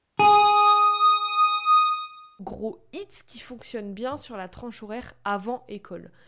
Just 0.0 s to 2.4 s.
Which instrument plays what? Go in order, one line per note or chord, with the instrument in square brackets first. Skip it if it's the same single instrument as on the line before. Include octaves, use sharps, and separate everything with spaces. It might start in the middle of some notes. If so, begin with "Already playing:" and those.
[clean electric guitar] G#4 [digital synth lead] D#6